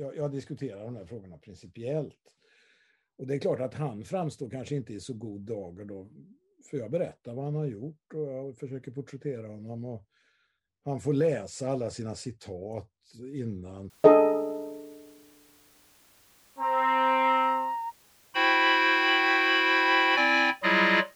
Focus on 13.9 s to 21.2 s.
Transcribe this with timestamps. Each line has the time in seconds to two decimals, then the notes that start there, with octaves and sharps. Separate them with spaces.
14.04 D4 G#4 A4 D#5
16.59 C4 A#5
18.35 E4 F#4 C5 G5 B5
20.16 C4 E4 D5 G5 G#5
20.63 F#3 G3 E4 F4 G#4 D#5